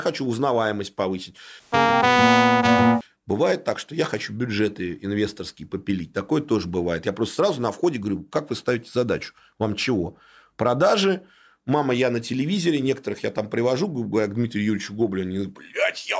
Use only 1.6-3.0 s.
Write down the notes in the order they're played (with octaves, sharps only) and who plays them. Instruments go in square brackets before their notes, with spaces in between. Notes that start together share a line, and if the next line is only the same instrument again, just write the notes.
[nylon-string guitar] C#3 [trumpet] A#3
[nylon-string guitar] C3
[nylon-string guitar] B2 [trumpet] B3
[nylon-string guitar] A#2
[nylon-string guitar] A#2 [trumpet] B3
[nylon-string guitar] A#2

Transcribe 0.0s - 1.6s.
Я хочу узнаваемость повысить.